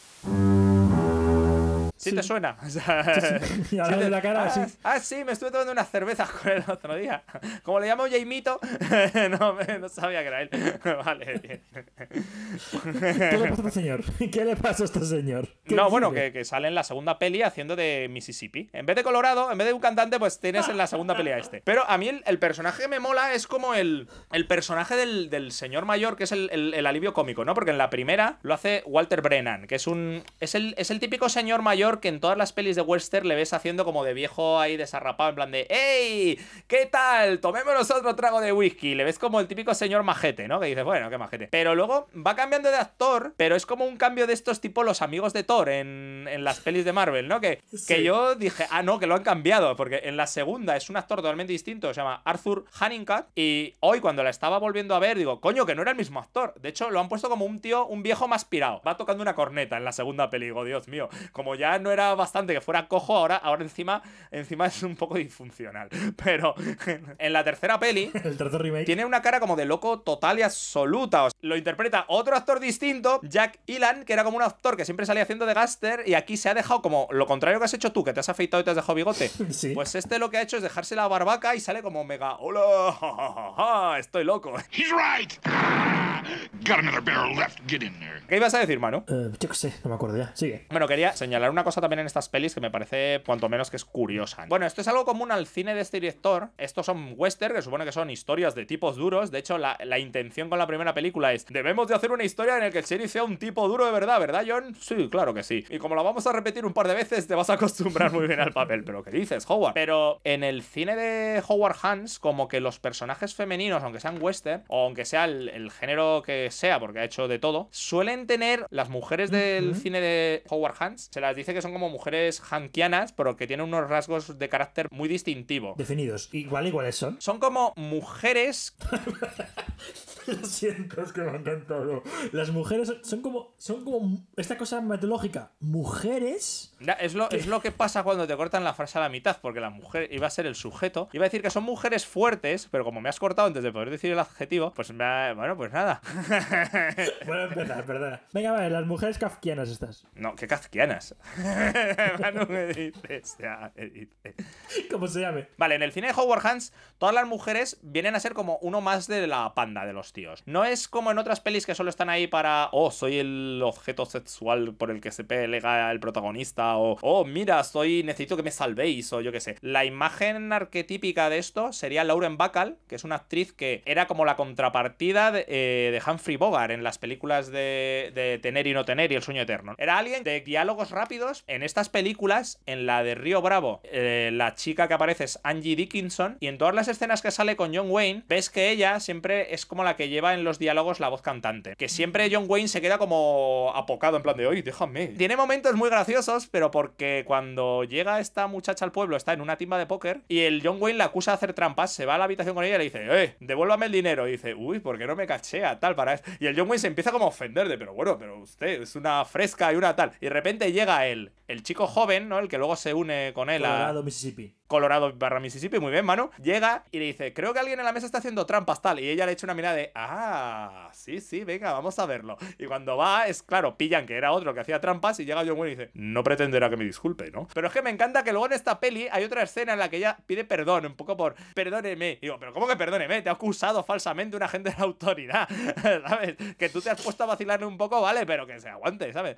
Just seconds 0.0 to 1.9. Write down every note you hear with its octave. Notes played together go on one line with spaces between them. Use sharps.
G2
E2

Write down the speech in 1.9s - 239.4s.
¿Sí, te suena? O sea, Y ahora sí te- de la cara, ah, sí. Ah, sí, me estuve tomando unas cervezas con él el otro día. Como le llamo Jaimito, no, no sabía que era él. Vale, bien. ¿Qué le pasa a este señor? ¿Qué le pasa a este señor? ¿Qué No, bueno, que, que sale en la segunda peli haciendo de Mississippi. En vez de Colorado, en vez de un cantante, pues tienes en la segunda peli a este. Pero a mí el, el personaje que me mola es como el, el personaje del, del señor mayor, que es el, el- el alivio cómico, ¿no? Porque en la primera lo hace Walter Brennan, que es un. Es el, es el típico señor mayor que en todas las pelis de western le ves haciendo como de viejo ahí desarrapado, en plan de ¡Ey! ¿Qué tal? Tomémonos otro trago de whisky. Le ves como el típico señor majete, ¿no? Que dices, bueno, qué majete. Pero luego va cambiando de actor, pero es como un cambio de estos tipo los amigos de Thor en, en las pelis de Marvel, ¿no? Que, que yo dije, ah, no, que lo han cambiado, porque en la segunda es un actor totalmente distinto, se llama Arthur Honeycutt, y hoy cuando la estaba volviendo a ver, digo, coño, que no era el mismo actor. De hecho, lo han puesto como un tío, un viejo más pirado. Va tocando una corneta en la segunda peli, digo, Dios mío, como ya no era bastante que fuera cojo, ahora, ahora encima, encima es un poco disfuncional. Pero en la tercera peli, El tercer remake. tiene una cara como de loco total y absoluta. O sea, lo interpreta otro actor distinto, Jack Elan, que era como un actor que siempre salía haciendo de Gaster y aquí se ha dejado como lo contrario que has hecho tú, que te has afeitado y te has dejado bigote. Sí. Pues este lo que ha hecho es dejarse la barbaca y sale como mega, hola, ja, ja, ja, ja, estoy loco. He's right. Got another barrel left. Get in there. ¿Qué ibas a decir, Manu? Eh, yo qué sé, no me acuerdo ya. Sigue. Bueno, quería señalar una cosa también en estas pelis que me parece cuanto menos que es curiosa. Bueno, esto es algo común al cine de este director. Estos son western, que supone que son historias de tipos duros. De hecho, la, la intención con la primera película es debemos de hacer una historia en la que el sheriff sea un tipo duro de verdad, ¿verdad, John? Sí, claro que sí. Y como la vamos a repetir un par de veces, te vas a acostumbrar muy bien al papel. Pero ¿qué dices, Howard? Pero en el cine de Howard Hans, como que los personajes femeninos, aunque sean western, o aunque sea el, el género que sea, porque ha hecho de todo, suelen tener las mujeres del cine de Howard Hans, se las dice que son como mujeres hankianas, pero que tienen unos rasgos de carácter muy distintivo. Definidos. Igual, iguales son. Son como mujeres Lo siento, es que me ha encantado. Las mujeres son, como. Son como. Esta cosa mitológica. Mujeres. Ya, Es lo, es lo que pasa cuando te cortan la frase a la mitad, porque la mujer iba a ser el sujeto. Iba a decir que son mujeres fuertes, pero como me has cortado antes de poder decir el adjetivo, pues me ha- bueno, pues nada. Bueno, empezar, perdona. Venga, vale, las mujeres kafkianas estas. No, qué kafkianas. Manu me dices, ya me dices. ¿Cómo se llame? Vale, en el cine de Howard Hans, todas las mujeres vienen a ser como uno más de la panda de los tíos. No es como en otras pelis que solo están ahí para, oh, soy el objeto sexual por el que se pelega el protagonista, o, oh, mira, soy, necesito que me salvéis, o yo qué sé. La imagen arquetípica de esto sería Lauren Bacall, que es una actriz que era como la contrapartida de, eh, de Humphrey Bogart en las películas de, de Tener y no tener y El sueño eterno. Era alguien de diálogos rápidos en estas películas, en la de Río Bravo, eh, la chica que aparece es Angie Dickinson, y en todas las escenas que sale con John Wayne, ves que ella siempre es como la que lleva en los diálogos la voz cantante. Que siempre John Wayne se queda como apocado, en plan de, oye, déjame. Tiene momentos muy graciosos, pero porque cuando llega esta muchacha al pueblo, está en una timba de póker, y el John Wayne la acusa de hacer trampas, se va a la habitación con ella y le dice, eh, devuélvame el dinero. Y dice, uy, ¿por qué no me cachea? Tal, para Y el John Wayne se empieza como a ofender de, pero bueno, pero usted es una fresca y una tal. Y de repente llega él, el chico joven, ¿no? El que luego se une con él a Colorado, Mississippi. Colorado barra Mississippi, muy bien, Manu. Llega y le dice, creo que alguien en la mesa está haciendo trampas, tal. Y ella le echa una mirada de, ah, sí, sí, venga, vamos a verlo. Y cuando va, es claro, pillan que era otro que hacía trampas y llega John Wayne y dice, no pretenderá que me disculpe, ¿no? Pero es que me encanta que luego en esta peli hay otra escena en la que ella pide perdón, un poco por, perdóneme. Y digo, pero ¿cómo que perdóneme? Te ha acusado falsamente un agente de la autoridad, ¿sabes? Que tú te has puesto a vacilarle un poco, vale, pero que se aguante, ¿sabes?